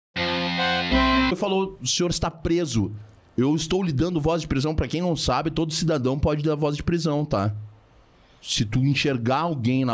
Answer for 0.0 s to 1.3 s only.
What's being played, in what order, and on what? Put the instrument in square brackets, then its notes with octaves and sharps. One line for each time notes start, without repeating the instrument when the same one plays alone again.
[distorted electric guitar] F2 [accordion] F3
[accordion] C5 F#5
[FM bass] B1 [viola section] C4 [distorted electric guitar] C5 B5 [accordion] E5